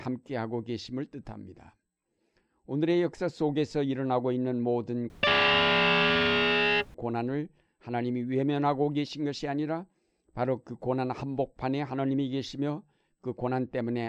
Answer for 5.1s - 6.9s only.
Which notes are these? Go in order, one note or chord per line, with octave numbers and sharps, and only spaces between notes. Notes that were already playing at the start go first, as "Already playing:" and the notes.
G#4 D5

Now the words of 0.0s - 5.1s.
함께하고 계심을 뜻합니다. 오늘의 역사 속에서 일어나고 있는 모든